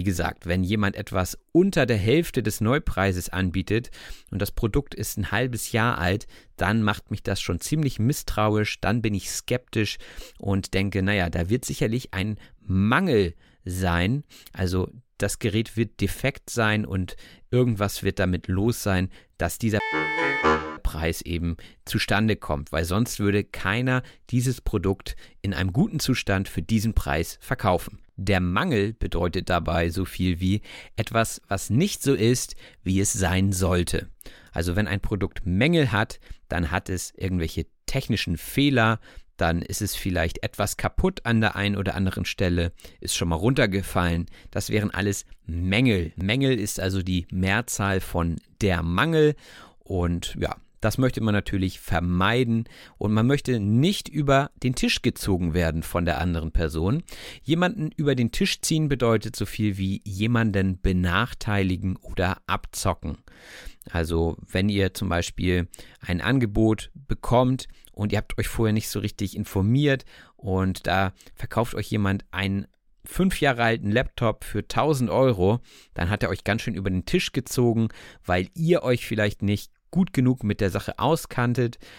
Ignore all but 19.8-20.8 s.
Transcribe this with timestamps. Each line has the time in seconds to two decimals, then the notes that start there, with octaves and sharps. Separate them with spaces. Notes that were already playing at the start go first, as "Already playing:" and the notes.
Already playing: A4
19.91 D#2
20.17 C#3 E3
20.43 D#2